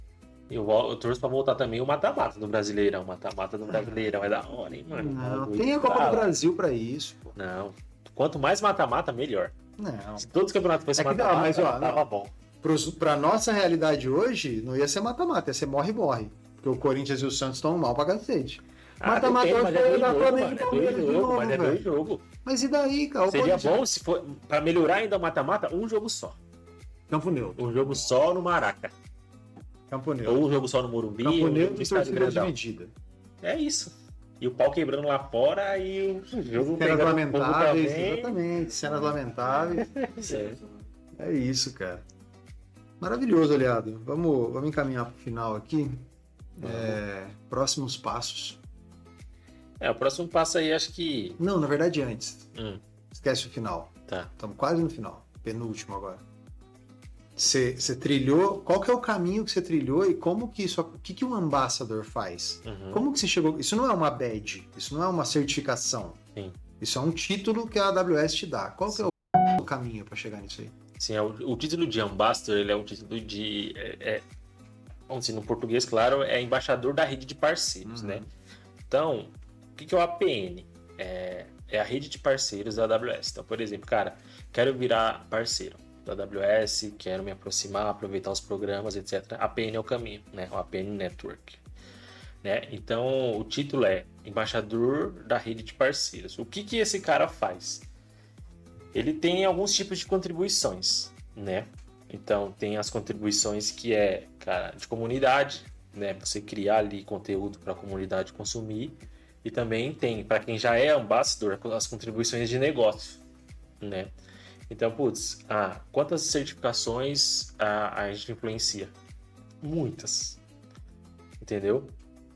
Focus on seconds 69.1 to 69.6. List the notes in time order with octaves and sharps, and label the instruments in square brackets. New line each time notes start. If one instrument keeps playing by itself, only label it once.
[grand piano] F#3 F#5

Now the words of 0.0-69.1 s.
E eu, eu torço pra voltar também o mata-mata do Brasileirão. Mata-mata do Brasileirão. É da hora, hein, mano? Não, Bagulho tem a Copa do. Brasil pra isso, pô. Não. Quanto mais mata-mata, melhor. Não. Se todos os campeonatos fossem É não, mata-mata, tava bom. Pra nossa realidade hoje, não ia ser mata-mata, ia ser morre-morre. Porque o Corinthians e o Santos estão mal pra cacete. Ah, Mata-mata hoje é da Flamengo e É Palmeiras de novo, mas é dois jogos. Mas e daí, cara? Seria Corinthians- bom se for. Pra melhorar ainda o mata-mata, um jogo só. Campo Neutro. Um jogo só no Maraca. Campo Neutro. Ou um jogo só no Morumbi. Campo um jogo Neutro no e torcida dividida. É isso. E o pau quebrando lá fora e o jogo Cenas lamentáveis, exatamente. Cenas lamentáveis. É. É isso, cara. Maravilhoso, aliado. Vamos, vamos encaminhar pro final aqui. É, próximos passos. É, o próximo passo aí acho que. Não, na verdade, antes. Hum, Esquece o final. tá. Estamos quase no final. Penúltimo agora. Você trilhou. Qual que é o caminho que você trilhou e como que isso. O que, que um ambassador faz? Uhum. Como que você chegou? Isso não é uma badge, isso não é uma certificação. Sim. Isso é um título que a AWS te dá. Qual que é Sim.